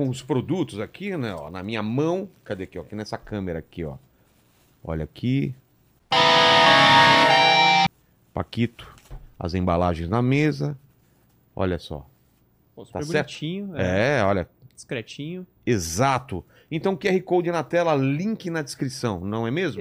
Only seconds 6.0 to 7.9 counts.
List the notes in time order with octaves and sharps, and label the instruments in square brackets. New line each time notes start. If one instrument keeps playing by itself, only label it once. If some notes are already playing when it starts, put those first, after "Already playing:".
[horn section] D3 E3 A#5 [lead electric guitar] B3 C4
[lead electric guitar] C#4 D#4
F3 G5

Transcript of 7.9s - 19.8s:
Paquito. As embalagens na mesa. Olha só. Pô, tá super certo? bonitinho, é, É, olha. discretinho. Exato. Então, QR Code na tela, link na descrição, não é mesmo?